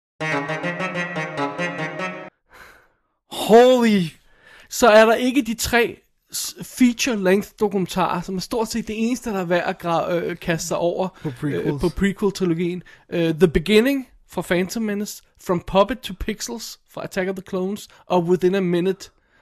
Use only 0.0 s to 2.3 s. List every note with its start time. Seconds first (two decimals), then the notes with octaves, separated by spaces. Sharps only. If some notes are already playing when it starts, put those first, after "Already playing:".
0.21 D#3
0.32 C#3
0.49 D#3
0.63 F3
0.80 F#3
0.95 F3
1.16 D#3
1.37 C#3
1.58 F3
1.78 D#3
1.99 F#3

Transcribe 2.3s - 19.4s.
Holy. Så er der ikke de tre feature-length dokumentarer, som er stort set det eneste, der er værd at gra- øh, kaste sig over På prequels. øh, på prequel-trilogien. Uh, The Beginning fra Phantom Menace, From Puppet to Pixels fra Attack of the Clones, og Within a Minute